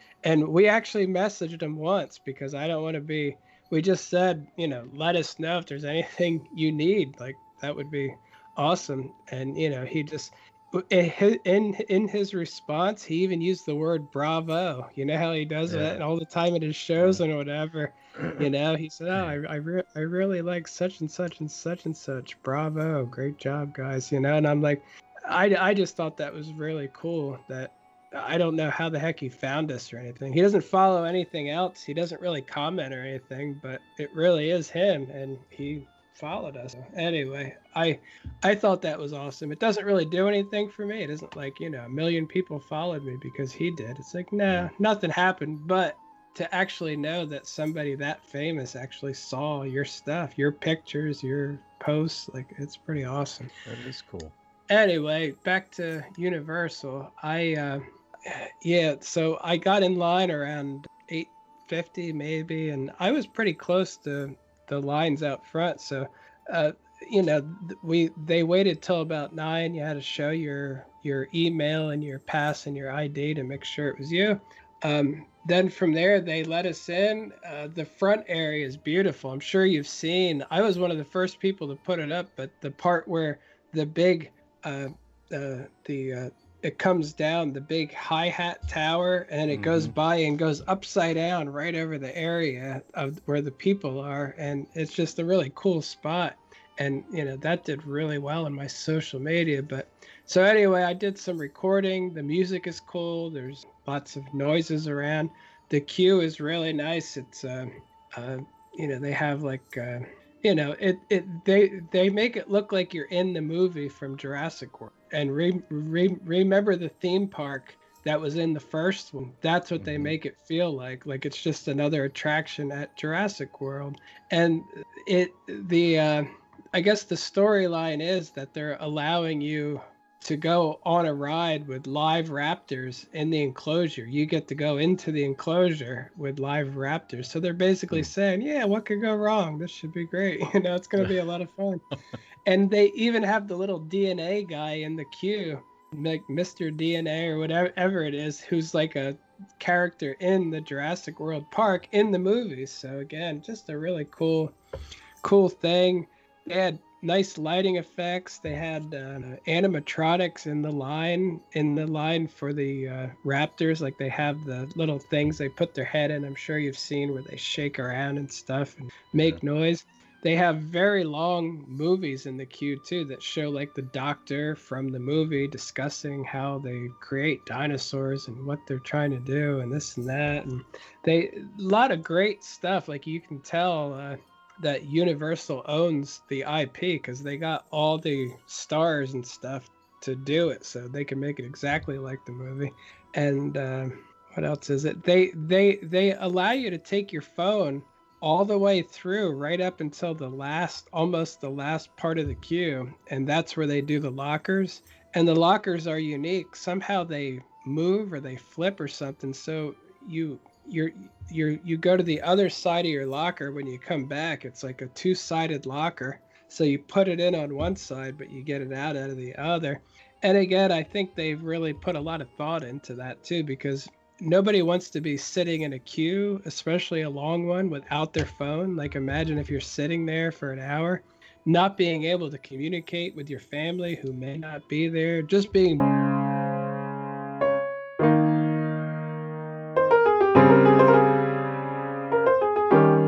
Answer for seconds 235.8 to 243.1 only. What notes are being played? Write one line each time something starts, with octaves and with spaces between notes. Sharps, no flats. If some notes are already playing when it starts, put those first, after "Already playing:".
Already playing: C#3 G#3 C#4 C5
C#5
D#3 A#3 D#4
C5
A#4
G#4
G4
C#3 G3 C4 G#4
A#4
G#4
C5
A#4
G#4
A#4
C5
G#4
G#4
D#3 G3 C#4 G4